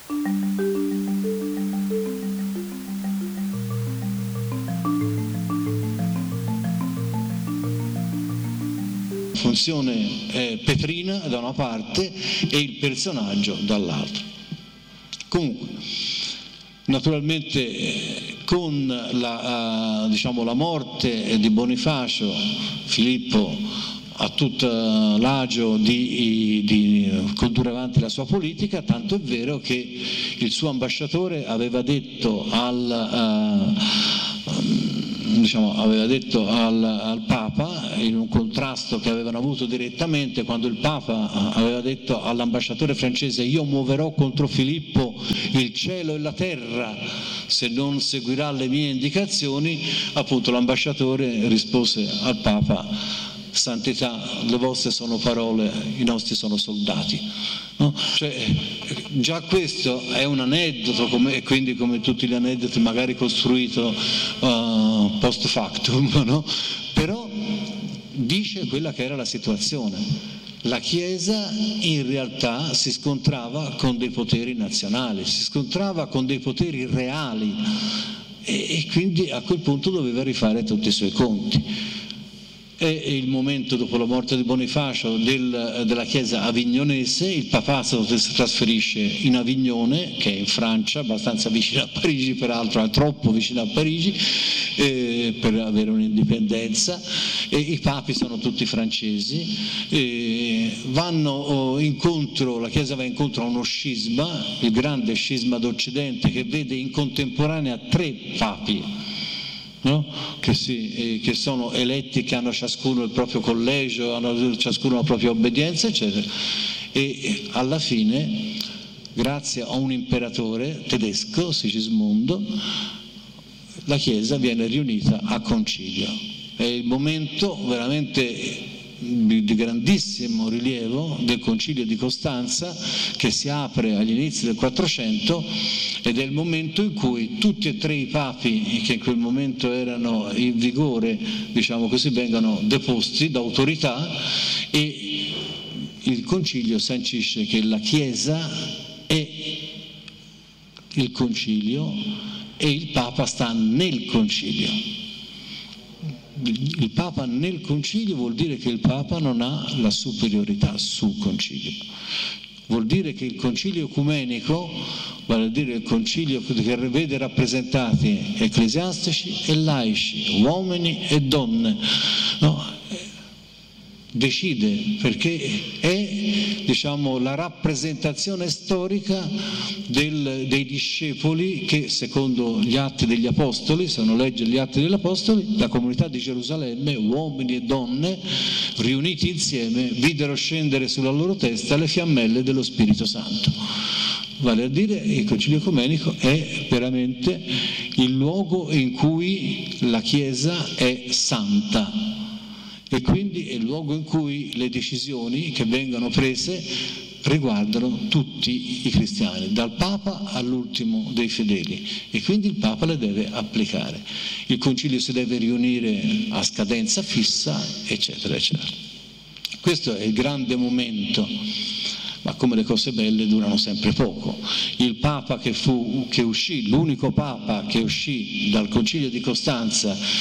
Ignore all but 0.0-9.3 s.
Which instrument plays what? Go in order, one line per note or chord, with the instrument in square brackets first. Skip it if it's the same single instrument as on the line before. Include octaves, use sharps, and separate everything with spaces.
[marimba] D4
G3
G3
G4
D4
G3
G3
A4
D4
G3
G3
A4
C4
G3
G3
F4
C4
G3
G3
F4
G3
A#2
A#2
C4
G3
A#2
A#2
C4
F3
D4
A2
A3
F3
D4
A2
A3
F3
C4
A#2
A3
F3
C4
A#2
A3
F3
D4
A#2
A#3
F3
D4
A#2
A#3
D4
G3
G3
G4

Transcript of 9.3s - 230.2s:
funzione eh, petrina da una parte e il personaggio dall'altra. Comunque, naturalmente con la, uh, diciamo, la morte di Bonifacio, Filippo ha tutto l'agio di, di, condurre avanti la sua politica, tanto è vero che il suo ambasciatore aveva detto al, uh, diciamo, aveva detto al, al, Papa, in un contrasto che avevano avuto direttamente, quando il Papa aveva detto all'ambasciatore francese io muoverò contro Filippo il cielo e la terra se non seguirà le mie indicazioni, appunto l'ambasciatore rispose al Papa santità, le vostre sono parole, i nostri sono soldati. No? Cioè, già questo è un aneddoto, come, quindi come tutti gli aneddoti magari costruito uh, post factum, no? però dice quella che era la situazione. La Chiesa in realtà si scontrava con dei poteri nazionali, si scontrava con dei poteri reali e quindi a quel punto doveva rifare tutti i suoi conti è il momento dopo la morte di Bonifacio del, della chiesa avignonese, il papato si trasferisce in Avignone, che è in Francia, abbastanza vicino a Parigi, peraltro è troppo vicino a Parigi eh, per avere un'indipendenza, e i papi sono tutti francesi, eh, vanno oh, incontro, la chiesa va incontro a uno scisma, il grande scisma d'Occidente che vede in contemporanea tre papi no? che, si, eh, che, sono eletti, che hanno ciascuno il proprio collegio, hanno ciascuno la propria obbedienza, eccetera. E alla fine, grazie a un imperatore tedesco, Sigismondo, la Chiesa viene riunita a concilio. È il momento veramente di grandissimo rilievo del concilio di Costanza che si apre agli inizi del 400 ed è il momento in cui tutti e tre i papi che in quel momento erano in vigore, diciamo così, vengono deposti da autorità e il concilio sancisce che la Chiesa è il concilio e il Papa sta nel concilio il Papa nel concilio vuol dire che il Papa non ha la superiorità sul concilio. Vuol dire che il concilio ecumenico, vale a dire il concilio che vede rappresentati ecclesiastici e laici, uomini e donne, no? Decide perché è diciamo, la rappresentazione storica del, dei discepoli che secondo gli atti degli apostoli, se uno legge gli atti degli apostoli, la comunità di Gerusalemme, uomini e donne riuniti insieme, videro scendere sulla loro testa le fiammelle dello Spirito Santo. Vale a dire il Concilio Ecumenico è veramente il luogo in cui la Chiesa è santa, e quindi è il luogo in cui le decisioni che vengono prese riguardano tutti i cristiani, dal Papa all'ultimo dei fedeli e quindi il Papa le deve applicare. Il concilio si deve riunire a scadenza fissa, eccetera, eccetera. Questo è il grande momento ma come le cose belle durano sempre poco. Il Papa che, fu, che uscì, l'unico Papa che uscì dal Concilio di Costanza